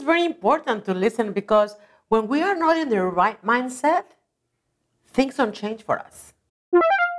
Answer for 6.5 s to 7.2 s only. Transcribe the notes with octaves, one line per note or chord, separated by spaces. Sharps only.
F4
E5
G5
F5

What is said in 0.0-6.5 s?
very important to listen because when we are not in the right mindset, things don't change for us.